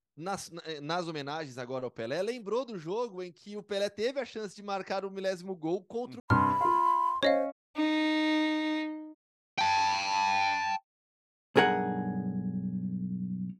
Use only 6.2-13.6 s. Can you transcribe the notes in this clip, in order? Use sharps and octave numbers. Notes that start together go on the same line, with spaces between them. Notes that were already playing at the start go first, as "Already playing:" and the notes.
G2 C3 B5 C6 F6
F4 F5 C6
C#4 C5 C#5 D#5 F5
D#4
G5 A5
B1 G2 G#4 A#4 F#5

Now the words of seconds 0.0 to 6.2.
nas, nas homenagens agora ao Pelé, lembrou do jogo em que o Pelé teve a chance de marcar o milésimo gol contra uhum.